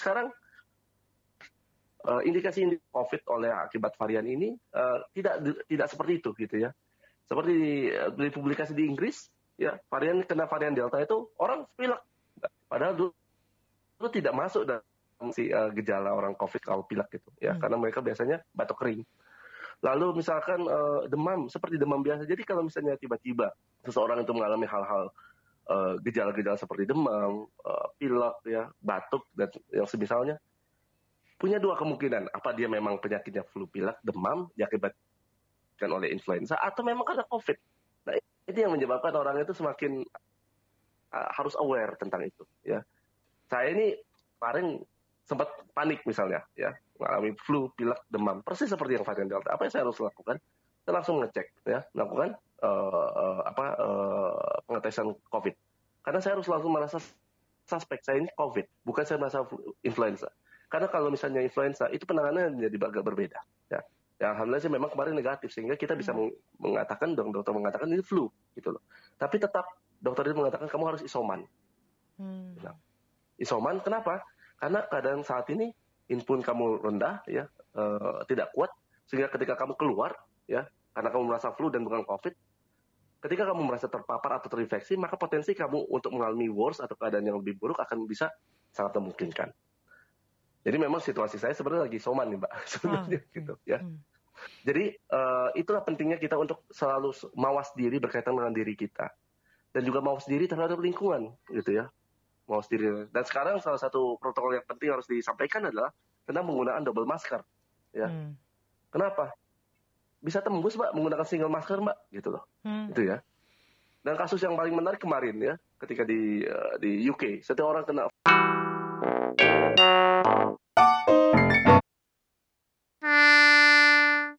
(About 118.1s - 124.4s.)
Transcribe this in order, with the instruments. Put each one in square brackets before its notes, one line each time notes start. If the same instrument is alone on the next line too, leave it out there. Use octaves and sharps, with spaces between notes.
[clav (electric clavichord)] E3 G3 F#4
[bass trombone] B1
[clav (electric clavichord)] A1 G4 C#5 [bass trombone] D#2
[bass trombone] F#3 [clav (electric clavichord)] A#5
[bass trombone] G#1 [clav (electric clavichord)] A2
[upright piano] F#5 A5 D6
D#4 C5
F1 C7
A6 C#7
F#1 G2 C3 B4 C#6
[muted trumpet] D4